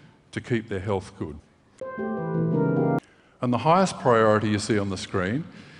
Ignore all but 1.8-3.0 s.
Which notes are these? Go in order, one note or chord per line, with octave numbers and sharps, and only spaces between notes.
C5
A3 G4
E3 B4
B2 E3
C#3 G#3 C#4 D#4 A#4
A#3 D#4 G4 F5